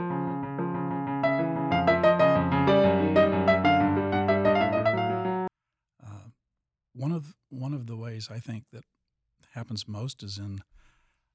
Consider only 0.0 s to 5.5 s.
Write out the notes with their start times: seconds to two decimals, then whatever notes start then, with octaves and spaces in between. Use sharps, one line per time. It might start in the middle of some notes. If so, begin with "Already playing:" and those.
Already playing: F3
0.10 C#3
0.27 C#3
0.43 C#3
0.59 F3
0.74 C#3
0.90 C#3
1.07 C#3
1.23 C#3 E5
1.39 E3
1.55 C#3
1.71 F2 F5
1.87 F3 E5
2.03 F3 D#5
2.19 C#3 D#5
2.35 F2
2.52 C#3
2.67 G3 D5
2.83 F#2
3.00 D#3
3.16 G3 D#5
3.32 F#2
3.48 F#2 E5
3.64 D3 F5
3.80 G2
3.96 G3
4.12 G2 F#5
4.28 G3 E5
4.45 G2 D#5
4.55 F5
4.61 A2 E5
4.72 D#5
4.77 A2
4.85 E5
4.93 F#3 F5
5.10 F#3
5.25 F#3